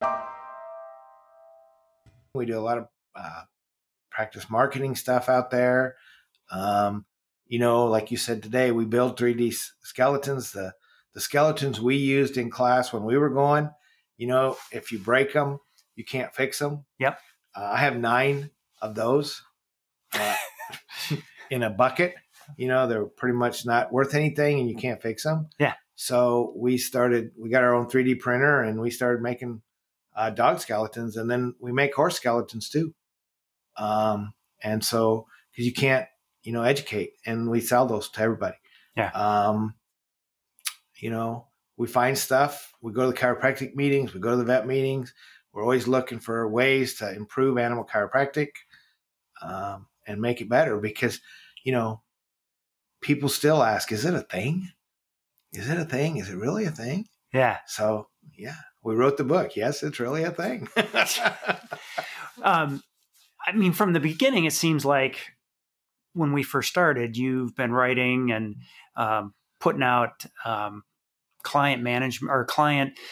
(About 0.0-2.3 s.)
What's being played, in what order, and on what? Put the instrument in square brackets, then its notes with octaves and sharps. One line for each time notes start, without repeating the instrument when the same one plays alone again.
[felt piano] D#5 E5 G5 A#5 C6 D6